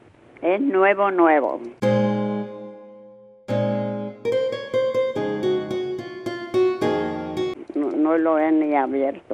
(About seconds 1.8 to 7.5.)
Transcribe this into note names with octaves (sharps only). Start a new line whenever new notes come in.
A#2 G#3 D#4 C5
A#2 G#3 C4 D#4
A#4
C5
C#5
C5
C5
F2 C#3 G#3 D#4 G#4
F#4
F#4
F4
F4
F#4
F2 D#3 A#3 D#4 G#4
F#4